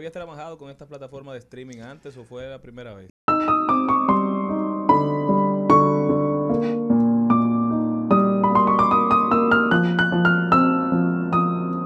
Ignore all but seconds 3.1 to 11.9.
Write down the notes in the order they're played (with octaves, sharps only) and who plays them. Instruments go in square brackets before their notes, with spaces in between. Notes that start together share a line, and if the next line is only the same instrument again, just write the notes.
[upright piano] D#4 E6
D#6
C4 D6
C#6
G3 C6
D#4
D3 B5
G3
D3 C#6
D3
A#3
A#2
A#2 D6
D#4
G3 D#6
B5
A#3 C6
C#6
D6
A#3 D#6
D#6
A#3 E6
F6
F3 F#6
F#6
F3
F6
C4 E6
F3
F3 D#6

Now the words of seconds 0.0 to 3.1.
¿Habías trabajado con esta plataforma de streaming antes o fue la primera vez?